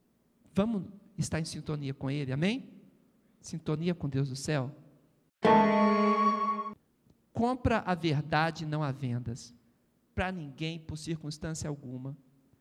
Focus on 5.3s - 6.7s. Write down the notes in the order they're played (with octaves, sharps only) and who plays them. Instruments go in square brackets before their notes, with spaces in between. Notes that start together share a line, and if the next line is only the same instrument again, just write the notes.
[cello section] G#3 [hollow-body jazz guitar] A3 [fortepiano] A#4 D#5 A5 [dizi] C#6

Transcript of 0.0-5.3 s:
Vamos estar em sintonia com ele, amém? Sintonia com Deus do céu.